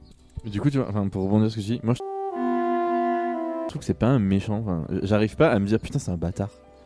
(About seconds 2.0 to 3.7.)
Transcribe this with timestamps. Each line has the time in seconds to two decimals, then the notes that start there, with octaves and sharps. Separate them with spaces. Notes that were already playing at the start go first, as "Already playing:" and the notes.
Already playing: G4
2.32 B3 F4
2.83 B3
3.33 C4 E4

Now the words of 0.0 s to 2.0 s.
Mais Du coup, tu vois, enfin, pour rebondir sur ce que je dis, moi je